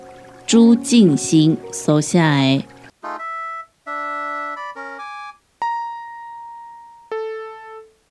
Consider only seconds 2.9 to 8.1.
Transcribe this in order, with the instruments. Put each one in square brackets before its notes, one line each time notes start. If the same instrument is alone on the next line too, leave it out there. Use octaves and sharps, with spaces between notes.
[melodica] A3 D#4 F4 G#4
E5
D4 E5
D5 B5
C#4 A#4
G#5 D6
[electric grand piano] A#5
A4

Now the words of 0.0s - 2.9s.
朱静心所写的